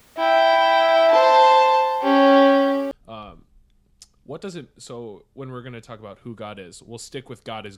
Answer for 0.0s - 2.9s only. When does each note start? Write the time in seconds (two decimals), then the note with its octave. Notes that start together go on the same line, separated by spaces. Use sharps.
0.17 E4 G5
1.11 C5 A5
2.02 C#4 G4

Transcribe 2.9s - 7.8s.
um, what does it? So when we're going to talk about who God is, we'll stick with God is